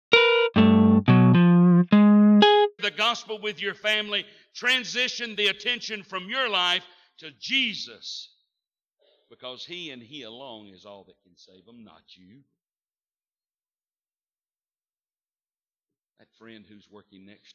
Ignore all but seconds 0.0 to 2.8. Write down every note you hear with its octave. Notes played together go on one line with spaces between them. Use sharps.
A#4 B4
G2 A3
B2 F#3
F3
G#3
G#4 G#5